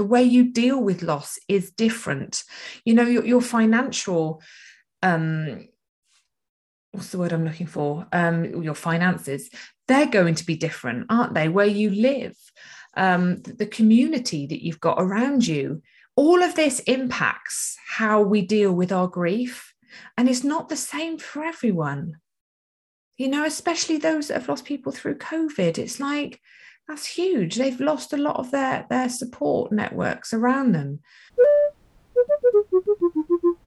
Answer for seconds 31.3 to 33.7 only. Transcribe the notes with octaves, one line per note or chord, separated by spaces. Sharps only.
B4
D5
B4
D5
B4
G#4
F#4
G#4
F4
D#4
F4
F4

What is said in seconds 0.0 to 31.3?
The way you deal with loss is different. You know your, your financial um what's the word i'm looking for um your finances they're going to be different aren't they where you live um the community that you've got around you all of this impacts how we deal with our grief and it's not the same for everyone you know, especially those that have lost people through COVID. It's like that's huge. They've lost a lot of their their support networks around them.